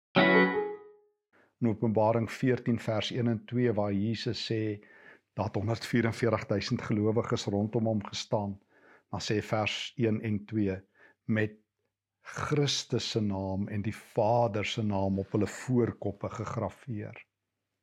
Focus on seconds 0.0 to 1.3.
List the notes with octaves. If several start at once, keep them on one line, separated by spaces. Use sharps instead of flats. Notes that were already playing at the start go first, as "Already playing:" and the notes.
F#3 C#4 E4 F#4 B4
A4
G#4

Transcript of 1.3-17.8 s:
in Openbaring 14 vers 1 en 2 waar Jesus sê dat 144000 gelowiges rondom hom gestaan. Dan sê vers 1 en 2 met Christus se naam en die Vader se naam op hulle voorkoppe gegraveer.